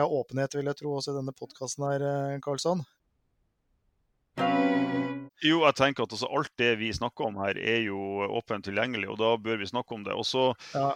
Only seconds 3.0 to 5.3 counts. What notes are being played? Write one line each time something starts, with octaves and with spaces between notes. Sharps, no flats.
C3 F#3 C4 C#4 B4 F5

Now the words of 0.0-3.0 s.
av åpenhet, vil jeg tro, også i denne podkasten her, eh, Karlsson.